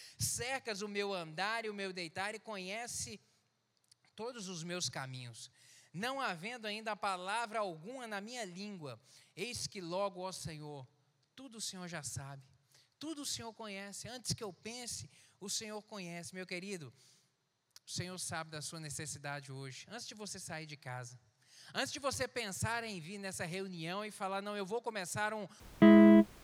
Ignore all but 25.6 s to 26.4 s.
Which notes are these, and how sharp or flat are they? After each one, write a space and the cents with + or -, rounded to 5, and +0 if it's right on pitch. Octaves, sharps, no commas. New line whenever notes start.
G#3 +10 E4 +0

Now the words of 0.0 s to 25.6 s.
cercas o meu andar e o meu deitar e conhece todos os meus caminhos. Não havendo ainda palavra alguma na minha língua, eis que logo, ó Senhor, tudo o Senhor já sabe tudo o Senhor conhece. Antes que eu pense, o Senhor conhece. Meu querido, o Senhor sabe da sua necessidade hoje. Antes de você sair de casa. Antes de você pensar em vir nessa reunião e falar, não, eu vou começar um,